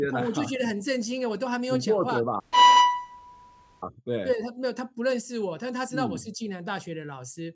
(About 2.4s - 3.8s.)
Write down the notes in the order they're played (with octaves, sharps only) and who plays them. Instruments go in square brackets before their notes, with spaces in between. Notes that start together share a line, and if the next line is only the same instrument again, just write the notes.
[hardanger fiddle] B5